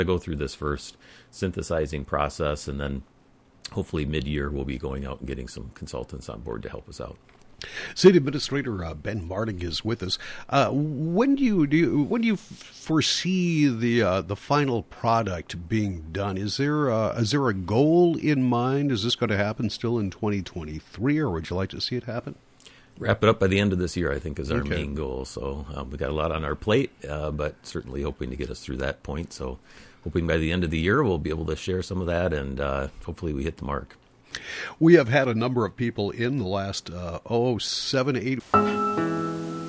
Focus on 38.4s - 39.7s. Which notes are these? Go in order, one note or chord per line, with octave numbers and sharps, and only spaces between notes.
G#3 E6
E3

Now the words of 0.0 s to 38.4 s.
to go through this first synthesizing process, and then hopefully mid year we'll be going out and getting some consultants on board to help us out. City Administrator uh, Ben Martig is with us. Uh, when do you, do you, when do you foresee the uh, the final product being done? Is there a, is there a goal in mind? Is this going to happen still in 2023, or would you like to see it happen? wrap it up by the end of this year, I think, is our okay. main goal. So um, we got a lot on our plate, uh, but certainly hoping to get us through that point. So hoping by the end of the year we'll be able to share some of that, and uh, hopefully we hit the mark. We have had a number of people in the last, uh, oh, seven, eight